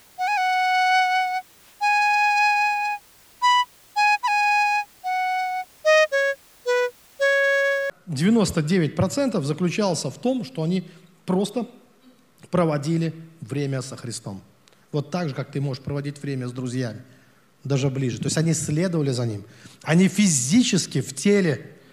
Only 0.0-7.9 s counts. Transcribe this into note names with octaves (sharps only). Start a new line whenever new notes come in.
F#5
G#5
F#5
G#5
B5
G#5
B5
G#5
F#5
D#5
C#5
B4
C#5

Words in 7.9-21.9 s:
99% заключался в том, что они просто проводили время со Христом. Вот так же, как ты можешь проводить время с друзьями, даже ближе. То есть они следовали за Ним. Они физически в теле